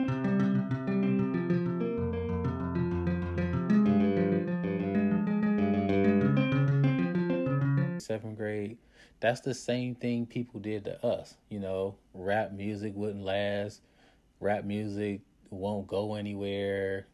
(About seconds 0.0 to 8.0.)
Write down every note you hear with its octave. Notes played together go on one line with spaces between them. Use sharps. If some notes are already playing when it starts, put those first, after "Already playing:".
Already playing: C4
C3
G3
C3
C3
C3
G3
C4
C3
F3
F3
C3
A#3
F2
A#3
F2
C3
F2
F3
F2
F3
F2
F3
C3
G#3
G2
G2
F3
F3
F3
G2
G2
G#3
F3
G#3
G#3
G2
G2
G2
G#3
C#3
C4
C#3
C#3
C4
F3
F3
C4
C#3
C#3
F3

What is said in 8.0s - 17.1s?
seventh grade, that's the same thing people did to us. You know, rap music wouldn't last. Rap music won't go anywhere.